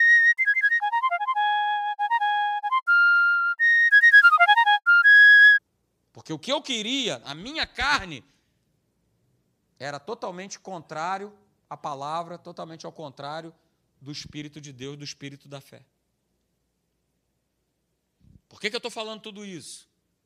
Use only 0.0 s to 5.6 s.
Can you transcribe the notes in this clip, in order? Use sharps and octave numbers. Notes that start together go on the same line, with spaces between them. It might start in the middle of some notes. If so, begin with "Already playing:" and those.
Already playing: A#6
C7
G#6
C7
G#6
A#6
G#5
A#5
C6
F5
G#5
C6
G#5
G#5
A#5
G#5
G#5
C6
F6
A#6
G#6
A#6
G#6
F6
D#6
F5
G#5
A#5
G#5
F6
G#6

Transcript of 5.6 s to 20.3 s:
Porque o que eu queria, a minha carne, era totalmente contrário à palavra, totalmente ao contrário do Espírito de Deus, do Espírito da fé. Por que, que eu estou falando tudo isso?